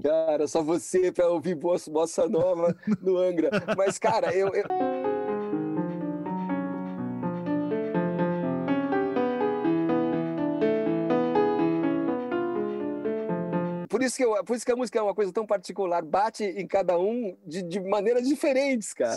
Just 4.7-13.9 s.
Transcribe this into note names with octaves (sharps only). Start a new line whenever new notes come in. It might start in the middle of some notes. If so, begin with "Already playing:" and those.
Already playing: F#4
C4
G#4
G#3
D#3
F3
D4
F#3
C#4
F#3
B2
F3
D4
A3
F3
F3
C3
C#4
G4
B3
G#4
E3
B3
E3
D4
A3
E3
B3
G#4
E3
C#4
B3
F4
G#3
D4
A3
F3
F3